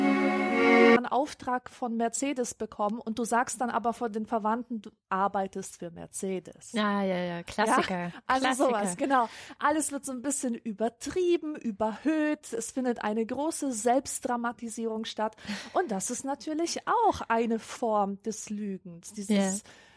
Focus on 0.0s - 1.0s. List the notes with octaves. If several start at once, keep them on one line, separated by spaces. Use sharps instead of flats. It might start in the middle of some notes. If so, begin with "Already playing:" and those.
Already playing: G#3 C#4 F#4
A#3 C#4 F#4 A#4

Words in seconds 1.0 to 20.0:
einen Auftrag von Mercedes bekommen und du sagst dann aber vor den Verwandten, du arbeitest für Mercedes. Ja, ja, ja, Klassiker. Ja? Also Klassiker. sowas, genau. Alles wird so ein bisschen übertrieben, überhöht. Es findet eine große Selbstdramatisierung statt. Und das ist natürlich auch eine Form des Lügens, dieses yeah